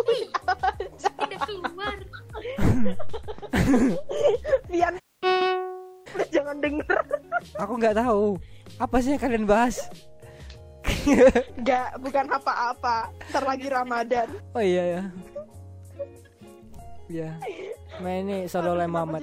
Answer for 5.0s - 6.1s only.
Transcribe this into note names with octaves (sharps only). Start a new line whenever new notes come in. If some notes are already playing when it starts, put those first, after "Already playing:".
F#4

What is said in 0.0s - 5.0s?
Tidak keluar. Vian